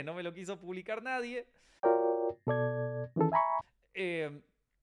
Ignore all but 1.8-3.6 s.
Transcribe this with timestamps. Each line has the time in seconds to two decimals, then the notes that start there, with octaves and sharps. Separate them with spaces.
1.83 F4 F#4 A#4 C#5 D5 G5
2.47 B2 A4 D5 G#6
3.16 D#3 E3 C#4 G#4 A4
3.32 E5 G#5 A#5 B5 C#6